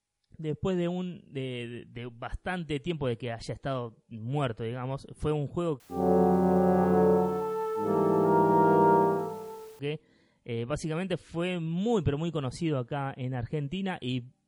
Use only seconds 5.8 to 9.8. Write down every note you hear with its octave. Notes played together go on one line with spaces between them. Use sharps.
F2 D3 F#3 G4
A4
G#2 E3 G3 A#3
A#4
A4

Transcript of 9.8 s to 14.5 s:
que eh, básicamente fue muy, pero muy conocido acá en Argentina y